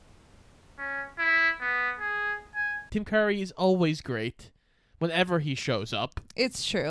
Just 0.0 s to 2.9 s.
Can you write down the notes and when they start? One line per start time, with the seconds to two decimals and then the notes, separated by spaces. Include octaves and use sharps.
0.78 C#4
1.19 E4
1.61 B3
1.99 G#4
2.55 G#5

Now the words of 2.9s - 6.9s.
Tim Curry is always great. Whenever he shows up, It's true.